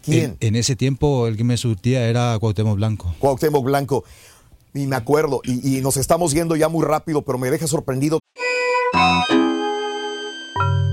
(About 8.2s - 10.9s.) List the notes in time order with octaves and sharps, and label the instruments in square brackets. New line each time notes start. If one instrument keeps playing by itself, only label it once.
[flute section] B4 [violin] D7 D#7
[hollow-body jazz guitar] F2 C6 [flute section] F#5 B5 [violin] D#6 E6
[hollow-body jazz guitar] C4 E4 D5 [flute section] G#4 [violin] G6
[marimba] G2 C#3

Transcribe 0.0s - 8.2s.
¿Quién? En, en ese tiempo el que me surtía era Cuauhtémoc Blanco. Cuauhtémoc Blanco. Y me acuerdo, y, y nos estamos yendo ya muy rápido, pero me deja sorprendido.